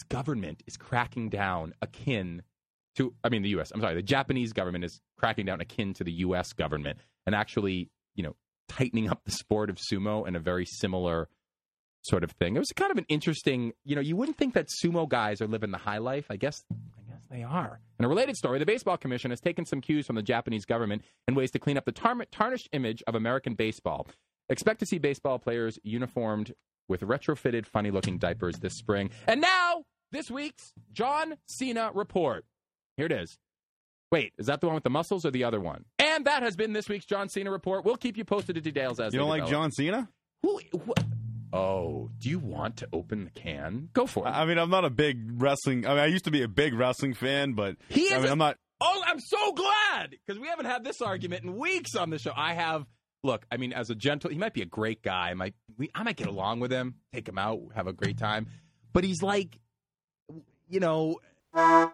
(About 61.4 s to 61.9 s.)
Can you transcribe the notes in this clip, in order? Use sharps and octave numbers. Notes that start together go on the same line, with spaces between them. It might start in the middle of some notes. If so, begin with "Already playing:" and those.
E3 E4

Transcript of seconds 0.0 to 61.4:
government is cracking down akin to, I mean, the U.S. I'm sorry, the Japanese government is cracking down akin to the U.S. government and actually, you know, tightening up the sport of sumo in a very similar sort of thing. It was kind of an interesting, you know, you wouldn't think that sumo guys are living the high life. I guess, I guess they are. In a related story, the Baseball Commission has taken some cues from the Japanese government in ways to clean up the tar- tarnished image of American baseball. Expect to see baseball players uniformed with retrofitted, funny looking diapers this spring. And now, this week's John Cena report. Here it is. Wait, is that the one with the muscles or the other one? And that has been this week's John Cena report. We'll keep you posted to details as You don't like develop. John Cena? Who, who- Oh, do you want to open the can? Go for it. I mean, I'm not a big wrestling. I mean, I used to be a big wrestling fan, but He is I mean, a- I'm not. Oh, I'm so glad because we haven't had this argument in weeks on the show. I have. Look, I mean, as a gentle, he might be a great guy. I might, we, I might get along with him, take him out, have a great time. But he's like, you know,